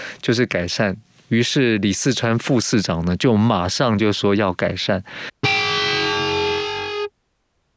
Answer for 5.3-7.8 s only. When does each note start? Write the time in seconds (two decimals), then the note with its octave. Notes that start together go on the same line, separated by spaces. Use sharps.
5.44 G#4 G5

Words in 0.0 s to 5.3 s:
就是改善。”于是李四川副市长呢，就马上就说要改善。